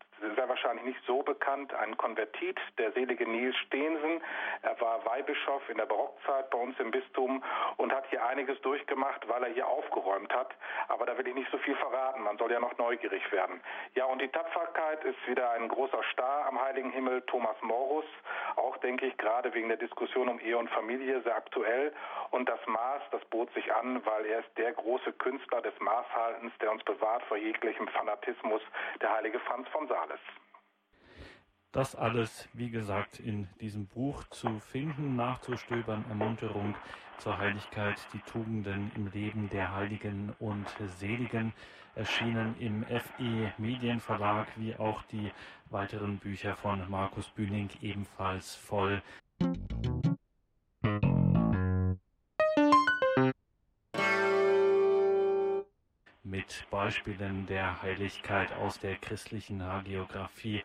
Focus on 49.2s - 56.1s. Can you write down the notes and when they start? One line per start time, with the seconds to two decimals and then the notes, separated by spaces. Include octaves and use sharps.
49.41 F3 B3 C4
49.54 F#1
49.70 A1
49.84 D#2 B2
50.03 C3 D#3 F3 C#4
50.84 G#2
51.03 F1
51.34 A1
51.52 F#2
52.40 D#5
52.57 D4
52.72 C6
52.87 F#6
53.02 C5
53.17 C3
53.94 A2 G3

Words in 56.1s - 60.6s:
mit Beispielen der Heiligkeit aus der christlichen Hagiografie.